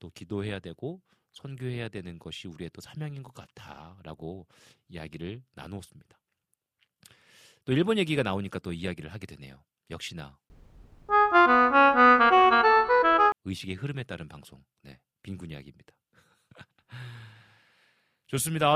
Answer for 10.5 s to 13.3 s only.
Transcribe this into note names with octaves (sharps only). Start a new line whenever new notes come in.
G#4
F4
B3
C#4
B3
A#3
F#4
A#3
A4
B4
E4
G#4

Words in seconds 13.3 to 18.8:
의식의 흐름에 따른 방송, 네, 빈군 이야기입니다. 좋습니다.